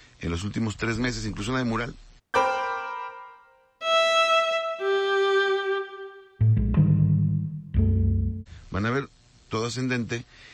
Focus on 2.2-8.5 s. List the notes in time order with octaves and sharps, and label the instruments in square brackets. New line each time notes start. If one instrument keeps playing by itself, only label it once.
[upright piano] A#4 C5 G5 B5 D6 G6
[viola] E5
G4
[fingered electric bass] A2
A#1 G#3
G#2 D3 D#3 G3
C2 F#2 A3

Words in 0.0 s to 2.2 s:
en los últimos tres meses, incluso una de Mural,